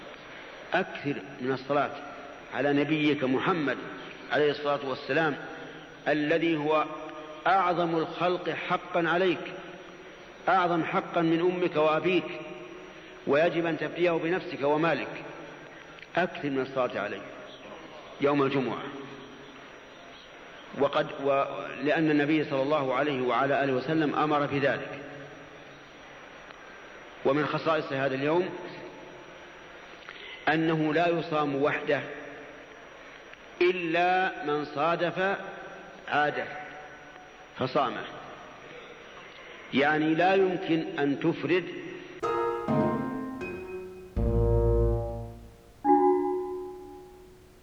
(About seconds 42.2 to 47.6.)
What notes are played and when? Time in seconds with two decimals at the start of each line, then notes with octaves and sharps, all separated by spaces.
42.22 F4 G#4 A#4 F5 D#6 E6
42.68 D3 A3 A#3 C4 D#4 F4
42.83 C4
43.41 F#3 D#7
44.17 A1 A#2
45.84 D4 E4 F#4